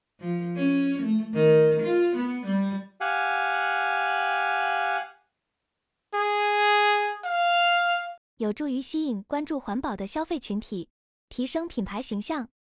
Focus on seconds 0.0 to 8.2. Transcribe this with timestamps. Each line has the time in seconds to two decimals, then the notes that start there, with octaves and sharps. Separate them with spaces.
0.19 F3
0.56 C#4
1.02 A3
1.34 D#3
1.82 F4
2.16 B3
2.46 G3
3.01 G4 F5 F#5 G#5
6.14 G#4
7.24 F5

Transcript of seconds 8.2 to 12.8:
有助于吸引关注环保的消费群体，提升品牌形象，